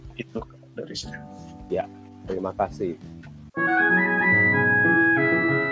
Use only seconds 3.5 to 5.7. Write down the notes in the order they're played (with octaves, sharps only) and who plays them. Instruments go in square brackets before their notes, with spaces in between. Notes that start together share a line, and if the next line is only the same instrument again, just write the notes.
[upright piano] E3 [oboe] C#5
[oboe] F#5
[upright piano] G#3 [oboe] G#5
[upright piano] F#3 [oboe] G#5
[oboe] B5
[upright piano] G#3 [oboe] G#5
[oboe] G#5
[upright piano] F#3 [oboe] B5
[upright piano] G#2
B2
[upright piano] C#3 [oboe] G#5
[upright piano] E3
[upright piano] C#3 [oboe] E5
[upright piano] E3
C#3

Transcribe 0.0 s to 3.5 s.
itu dari saya. Ya, terima kasih.